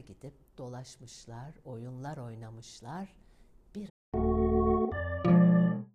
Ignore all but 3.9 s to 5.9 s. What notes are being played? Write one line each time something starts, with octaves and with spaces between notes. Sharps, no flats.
D#1 A3 F#4
F2 D5
B2 F3 G#3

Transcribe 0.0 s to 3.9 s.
gidip dolaşmışlar, oyunlar oynamışlar, bir